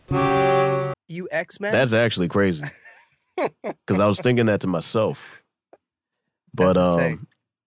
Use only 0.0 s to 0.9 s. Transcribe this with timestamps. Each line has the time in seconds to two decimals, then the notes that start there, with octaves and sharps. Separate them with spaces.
0.11 C#3 F#3 G4 C#5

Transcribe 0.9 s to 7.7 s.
You X Men? That's actually crazy because I was thinking that to myself. But That's um, insane.